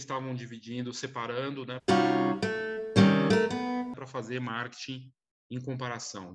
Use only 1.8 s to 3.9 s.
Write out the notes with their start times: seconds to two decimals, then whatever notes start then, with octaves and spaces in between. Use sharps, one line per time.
1.88 C3 G3 C#4 D#4 F4 F#4
2.42 A3
2.96 C3 D#3 G3 C#4
3.30 A3 A#4
3.50 B3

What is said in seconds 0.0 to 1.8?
estavam dividindo, separando né,